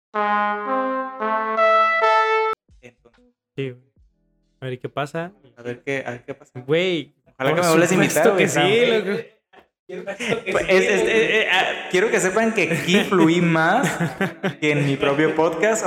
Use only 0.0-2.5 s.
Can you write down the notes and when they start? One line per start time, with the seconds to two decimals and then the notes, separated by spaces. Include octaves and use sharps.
0.15 G#3
0.66 C4
1.20 A3
1.57 E5
2.02 A4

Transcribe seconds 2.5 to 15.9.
Entonces, Sí, güey. A ver qué pasa. A ver qué, a ver qué pasa. Güey. Ojalá que por me vuelvas a invitar, güey, sí, loco. Pues, es- es- eh, eh, ah, quiero que sepan que aquí fluí más que en mi propio podcast.